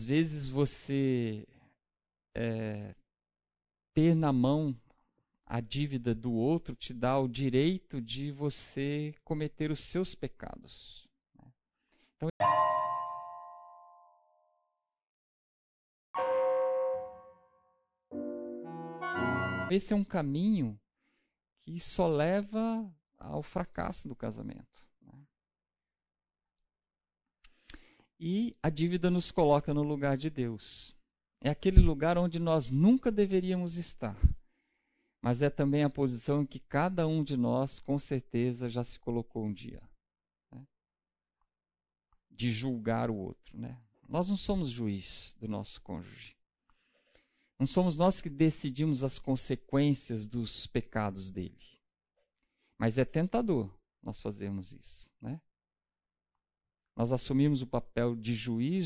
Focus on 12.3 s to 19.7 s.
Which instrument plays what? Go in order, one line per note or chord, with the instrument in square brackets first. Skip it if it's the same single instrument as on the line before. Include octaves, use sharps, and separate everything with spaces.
[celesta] D#5 F5 A5 B5 C6
[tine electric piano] C5 F#5 A#5 C#6
[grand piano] B3 D4 F4
[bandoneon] E3
F4 F#5 C#6
[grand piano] C#2 B2 C#4 [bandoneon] F#2 B5 F6
[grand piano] E5 C#6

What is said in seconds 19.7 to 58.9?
esse é um caminho que só leva ao fracasso do casamento. Né? E a dívida nos coloca no lugar de Deus. É aquele lugar onde nós nunca deveríamos estar. Mas é também a posição em que cada um de nós, com certeza, já se colocou um dia de julgar o outro. Né? Nós não somos juiz do nosso cônjuge. Não somos nós que decidimos as consequências dos pecados dele. Mas é tentador nós fazermos isso. Né? Nós assumimos o papel de juiz,